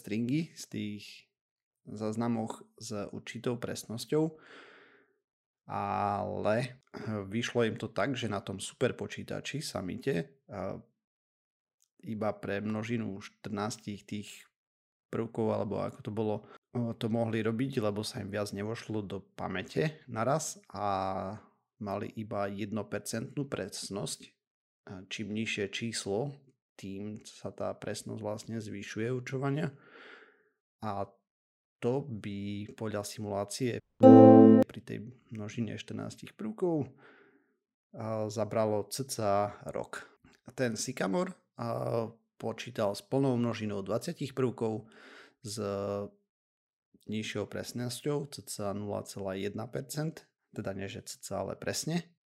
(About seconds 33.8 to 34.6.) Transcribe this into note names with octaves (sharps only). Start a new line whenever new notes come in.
A2 C4